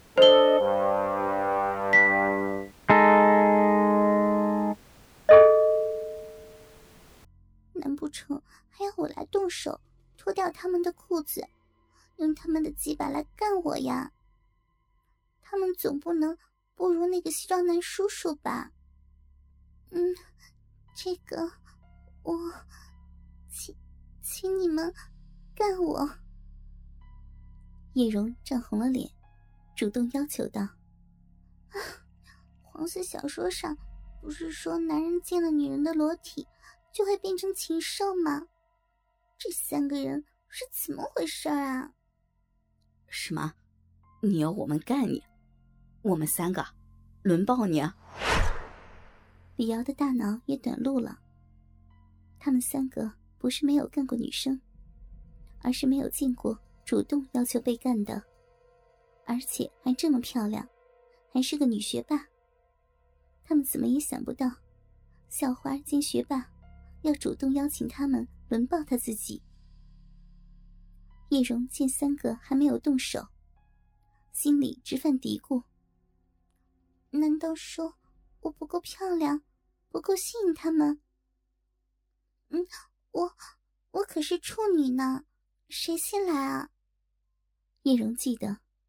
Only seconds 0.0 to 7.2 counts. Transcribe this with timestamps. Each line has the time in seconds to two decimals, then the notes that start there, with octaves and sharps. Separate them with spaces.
0.18 D4 A4 C5 D#5 G7
0.60 G2
1.93 B6
2.90 G#3 D#4 A4
5.29 G#4 A4 D#5